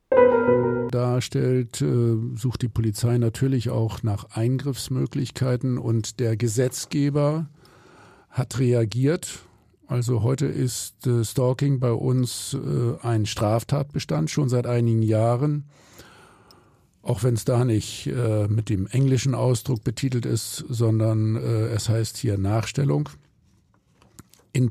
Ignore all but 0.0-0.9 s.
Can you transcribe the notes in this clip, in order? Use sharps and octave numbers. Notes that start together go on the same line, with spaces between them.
C5
B3 B4
A#4
B2 B4
A#4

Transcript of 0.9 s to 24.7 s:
darstellt, äh, sucht die Polizei natürlich auch nach Eingriffsmöglichkeiten und der Gesetzgeber hat reagiert. Also heute ist äh, Stalking bei uns äh, ein Straftatbestand schon seit einigen Jahren. Auch wenn es da nicht äh, mit dem englischen Ausdruck betitelt ist, sondern äh, es heißt hier Nachstellung. In